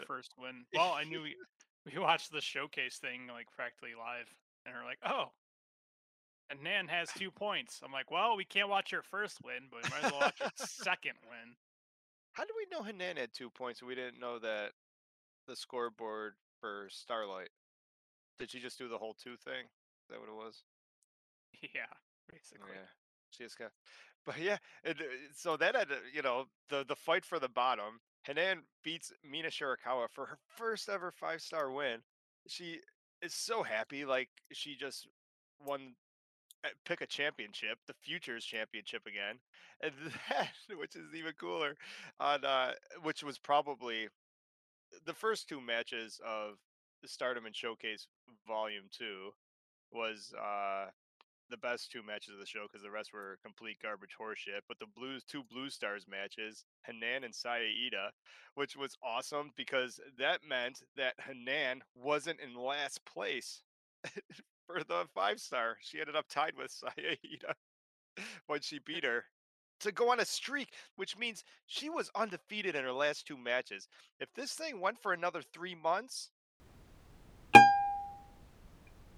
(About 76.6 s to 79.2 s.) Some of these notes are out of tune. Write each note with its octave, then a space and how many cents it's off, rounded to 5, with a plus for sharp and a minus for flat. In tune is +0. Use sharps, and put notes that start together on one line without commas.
G5 +45